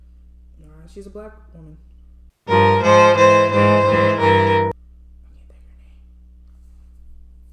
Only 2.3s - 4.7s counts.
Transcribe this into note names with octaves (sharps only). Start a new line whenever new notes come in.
G2 F3 A#4
G#2 F3 C5
G#2 E3 C5
G#2 E3 C5
G#2 E3
G2 E3 A#4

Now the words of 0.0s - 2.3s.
Nah, she's a black woman.